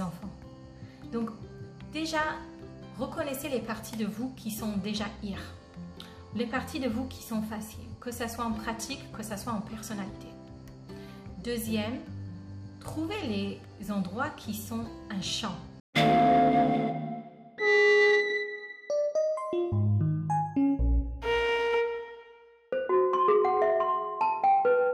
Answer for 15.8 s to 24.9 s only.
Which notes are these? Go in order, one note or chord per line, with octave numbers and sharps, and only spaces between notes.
D2 A#2 D#3 F#3 A3 C4 D5 F5
G#4 B6
D5
D#5
C6
F4
G#2
D#3
G#5
C#4
A#1
A#4
C5
F#4
C6
G#4
F#5
E5
C6
A5
G5
B4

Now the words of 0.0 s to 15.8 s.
enfants. Donc, déjà, reconnaissez les parties de vous qui sont déjà ir, les parties de vous qui sont faciles, que ce soit en pratique, que ce soit en personnalité. Deuxième, trouvez les endroits qui sont un champ,